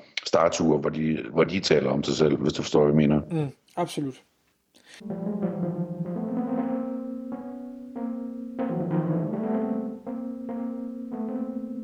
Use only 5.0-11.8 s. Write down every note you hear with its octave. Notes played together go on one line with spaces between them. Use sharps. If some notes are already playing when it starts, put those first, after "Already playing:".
Already playing: G3 A3
F3 G3
F#3 G#3
F3 G3
E3 F#3
D#3 F3
F3 G3
A3 B3
A#3 C4
B3 C#4
A#3 C4
A#3 C4
B3 C#4
A#3 C4
A#3 C4
E3 F#3
D#3 F3
D#3 F3
D3 E3
G3 A3
G3 A3
A3 B3
A#3 C4
A#3 C4
A#3 C4
A3 B3
A#3 C4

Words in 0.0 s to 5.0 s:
Startur, hvor de, hvor de taler om sig selv, hvis du forstår, hvad jeg mener. Mm, absolut.